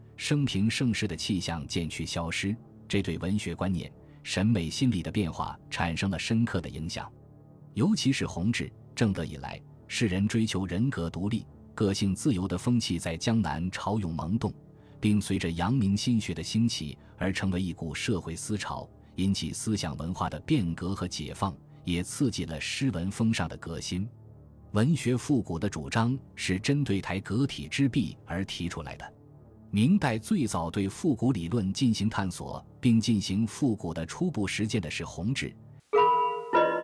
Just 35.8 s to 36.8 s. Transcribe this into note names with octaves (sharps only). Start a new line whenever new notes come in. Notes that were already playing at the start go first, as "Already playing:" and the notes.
G#4 A#4 F5 B5
E4 F4 B4 D5 D#5 C6